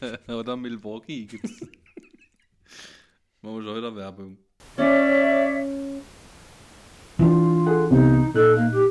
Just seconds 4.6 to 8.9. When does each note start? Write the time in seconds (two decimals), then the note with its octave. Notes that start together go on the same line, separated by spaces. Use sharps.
4.78 C#4 C#5 D5 E5
7.19 E3 D4 F4
7.66 G#4 A4 F#5
7.90 C2 C3 B3 D#4
8.34 A#2 D#4 A4 F#6
8.55 A#3
8.72 G4